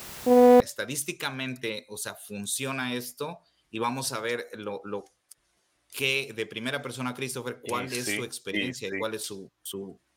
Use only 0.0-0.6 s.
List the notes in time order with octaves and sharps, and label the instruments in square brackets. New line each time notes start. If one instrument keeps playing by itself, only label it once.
[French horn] B3